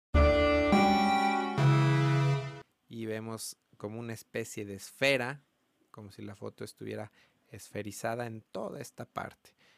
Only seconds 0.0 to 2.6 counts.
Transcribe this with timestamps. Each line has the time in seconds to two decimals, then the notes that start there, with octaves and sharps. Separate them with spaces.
0.14 D#2 A2 A3 D4
0.72 G3 G#3 C#4 F#4 G5
1.58 C#3 E3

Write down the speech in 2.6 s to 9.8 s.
y vemos como una especie de esfera, como si la foto estuviera esferizada en toda esta parte.